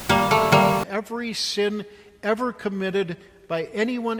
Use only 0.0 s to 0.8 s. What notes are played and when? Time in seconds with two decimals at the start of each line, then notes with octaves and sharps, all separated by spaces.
0.09 G3 A#3
0.31 A3
0.52 G3 A#3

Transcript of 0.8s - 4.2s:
every sin ever committed by anyone